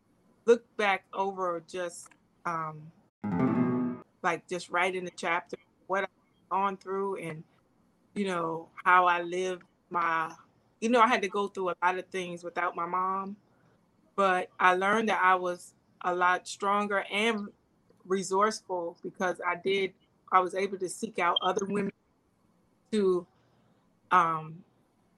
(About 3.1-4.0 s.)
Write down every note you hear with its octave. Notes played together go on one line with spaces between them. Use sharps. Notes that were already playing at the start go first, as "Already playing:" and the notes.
G#2
F2
C3
A2
B2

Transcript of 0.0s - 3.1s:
look back over just um,